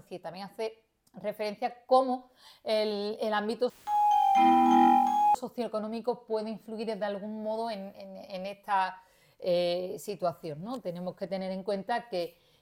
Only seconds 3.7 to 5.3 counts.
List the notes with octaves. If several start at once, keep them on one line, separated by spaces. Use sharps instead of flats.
G#5
G5
G#3 B3 E4 G5
G#5
G5
G#5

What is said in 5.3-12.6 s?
socioeconómico puede influir de algún modo en, esta eh, situación. ¿no? Tenemos que tener en cuenta que,